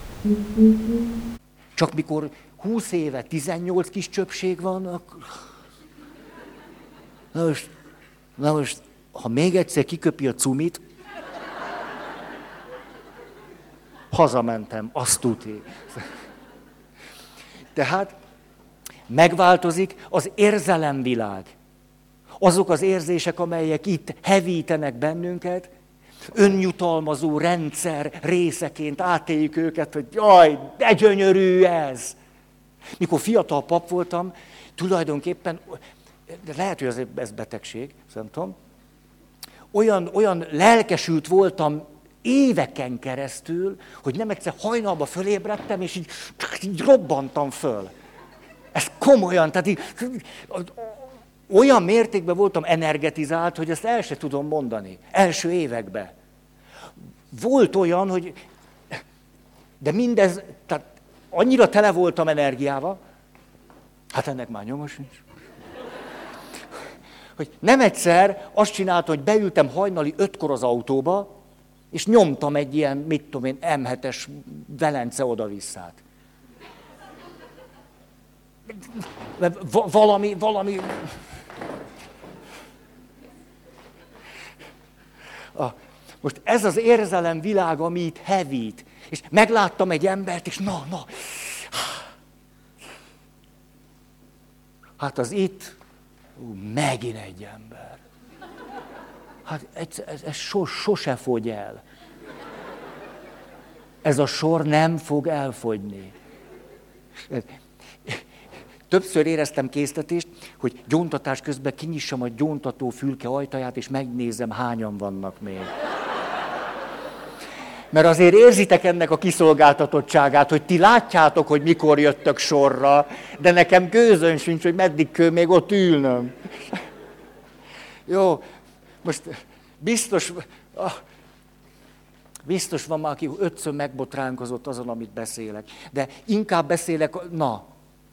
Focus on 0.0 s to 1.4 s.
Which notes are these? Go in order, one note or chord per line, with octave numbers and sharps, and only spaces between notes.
G#3
A3
A#3